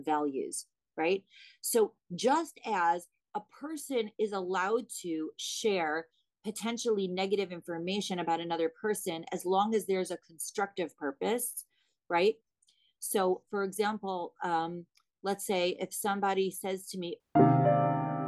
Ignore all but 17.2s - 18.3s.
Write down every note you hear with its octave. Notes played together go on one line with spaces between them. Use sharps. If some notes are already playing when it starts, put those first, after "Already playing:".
C3 D#3 F5
D5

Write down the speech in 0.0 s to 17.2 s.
values, right? So just as a person is allowed to share potentially negative information about another person as long as there's a constructive purpose, right? So, for example, um, let's say if somebody says to me,